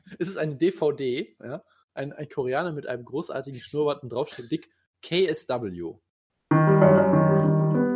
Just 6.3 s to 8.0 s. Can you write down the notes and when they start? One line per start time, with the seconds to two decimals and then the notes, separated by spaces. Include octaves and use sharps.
6.51 D#3
6.67 G3
6.82 F#2
6.97 F#2
7.13 D#3
7.29 G3
7.44 D#3
7.59 G3
7.74 B3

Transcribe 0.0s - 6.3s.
ist es eine DVD, ja? Ein, ein Koreaner mit einem großartigen Schnurrbart und draufsteht dick KSW.